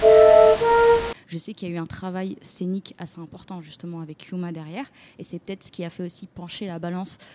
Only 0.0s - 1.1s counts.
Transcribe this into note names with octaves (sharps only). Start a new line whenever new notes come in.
A4 D#5 E5
A#4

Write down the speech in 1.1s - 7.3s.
Je sais qu'il y a eu un travail scénique assez important justement avec Yuma derrière, et c'est peut-être ce qui a fait aussi pencher la balance.